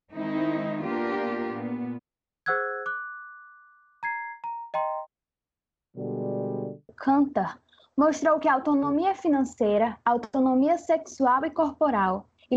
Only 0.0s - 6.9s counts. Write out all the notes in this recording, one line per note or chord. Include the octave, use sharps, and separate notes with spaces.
D#3 G#3 C4 D#4 E4
A#3 B3 D4 F4 G4 A#4
A#2 B3
G#4 C5 F#5 E6 F#6 G#6
D6 F#6
A#5 G#6 C7
A#5
D#5 G5 A#5 C6
B2 D3 G3 G#3